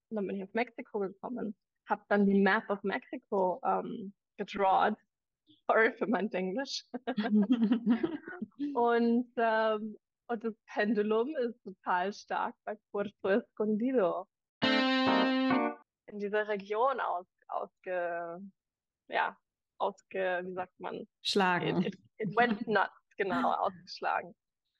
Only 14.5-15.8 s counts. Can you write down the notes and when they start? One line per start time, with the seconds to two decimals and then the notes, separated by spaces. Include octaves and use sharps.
14.63 A3 C4 D4 A4
15.07 G3 A#3 D#4 F#4 A4
15.50 A#3 D4 F#4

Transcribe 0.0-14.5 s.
Und dann bin ich auf Mexiko gekommen. Hab dann die Map of Mexico ähm, gedrawt. Sorry für mein Englisch. und, ähm, und das Pendulum ist total stark bei Puerto Escondido